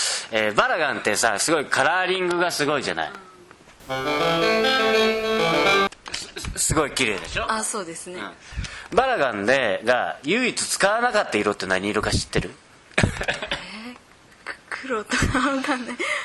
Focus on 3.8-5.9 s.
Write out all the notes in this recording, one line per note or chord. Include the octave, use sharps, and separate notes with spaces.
C3
D3
E3
A3
C4
A3
A3
A3
E3
D3
G3